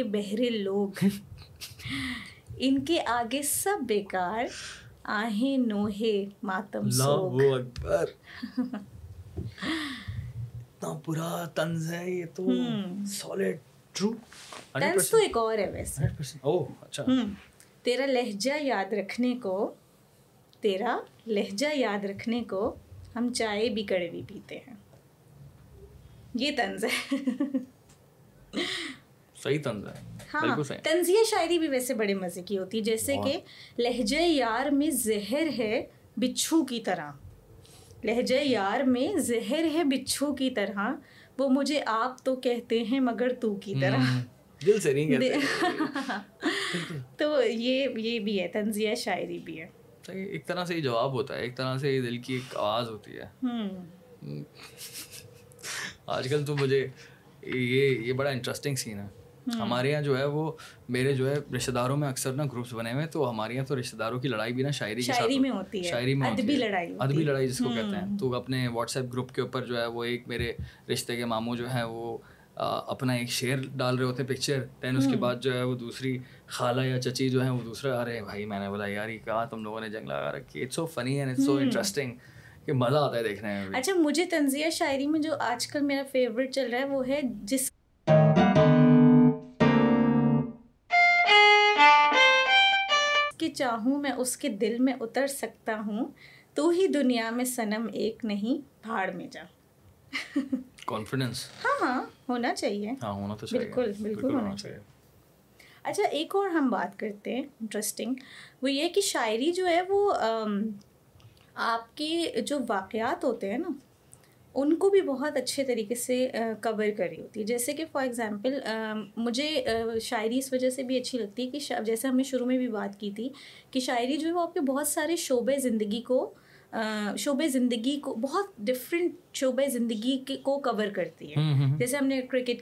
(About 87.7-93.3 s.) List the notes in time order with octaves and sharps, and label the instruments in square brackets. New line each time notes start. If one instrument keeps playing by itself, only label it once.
[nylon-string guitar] A2 D#3 C#5
G3 A#3 F5 F#5
D3 D#3 B3
D2 D3 A#3 C4
[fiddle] F5
G#4
D4
C5
G5
D5